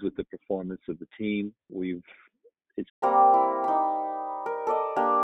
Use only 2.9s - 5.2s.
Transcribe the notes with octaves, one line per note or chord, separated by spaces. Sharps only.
G3 A#3 C4 A#5
E4
D#4 B5
A#4
A4 D5 D#5
A#3 D4 G4